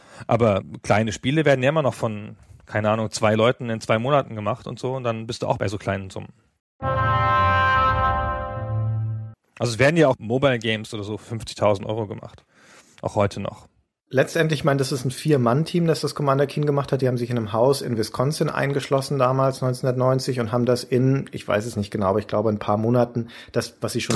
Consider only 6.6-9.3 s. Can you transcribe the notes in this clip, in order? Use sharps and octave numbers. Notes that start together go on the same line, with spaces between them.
E2 A2 C3 F3 G3 C4
F#2
A1 D2 G#2
A2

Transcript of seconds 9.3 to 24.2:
Also es werden ja auch Mobile Games oder so 50.000 Euro gemacht. Auch heute noch. Letztendlich, ich meine, das ist ein Vier-Mann-Team, das das Commander Keen gemacht hat. Die haben sich in einem Haus in Wisconsin eingeschlossen damals, 1990, und haben das in, ich weiß es nicht genau, aber ich glaube ein paar Monaten, das, was sie schon